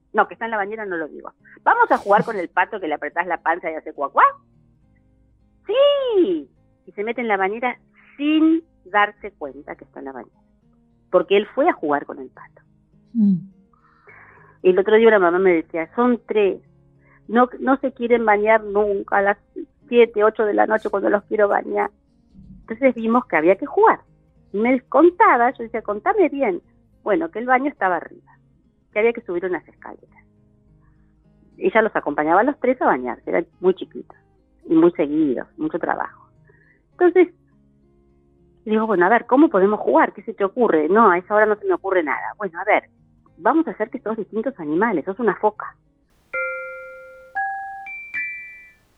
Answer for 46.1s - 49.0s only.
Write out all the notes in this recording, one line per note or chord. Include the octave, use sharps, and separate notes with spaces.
C5 F6 C7 D7
G5 G#6
D7
A6 B6 D7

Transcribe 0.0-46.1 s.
No, que está en la bañera no lo digo. Vamos a jugar con el pato que le apretás la panza y hace cuacuá. Sí. Y se mete en la bañera sin darse cuenta que está en la bañera. Porque él fue a jugar con el pato. Mm. El otro día una mamá me decía, son tres, no, no se quieren bañar nunca a las siete, ocho de la noche cuando los quiero bañar. Entonces vimos que había que jugar. Me contaba, yo decía, contame bien. Bueno, que el baño estaba arriba, que había que subir unas escaleras. Ella los acompañaba a los tres a bañarse, eran muy chiquitos y muy seguidos, mucho trabajo. Entonces, digo, bueno, a ver, ¿cómo podemos jugar? ¿Qué se te ocurre? No, a esa hora no se me ocurre nada. Bueno, a ver, vamos a hacer que sos distintos animales, sos una foca.